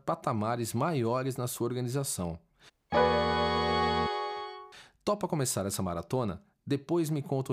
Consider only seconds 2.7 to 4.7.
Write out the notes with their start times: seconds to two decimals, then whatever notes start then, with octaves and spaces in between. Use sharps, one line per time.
2.92 E2 A#3 F#4 G#4 B4 D5 G#5 C#6